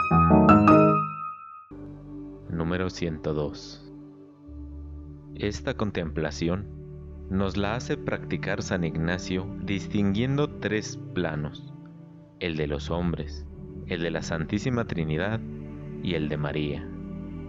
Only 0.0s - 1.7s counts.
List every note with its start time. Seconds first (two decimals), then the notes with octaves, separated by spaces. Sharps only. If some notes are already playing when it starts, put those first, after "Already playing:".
Already playing: D#6
0.11 E2
0.30 D#3 F#3 A3
0.49 G#2 E6
0.68 D#3 G#3 D#6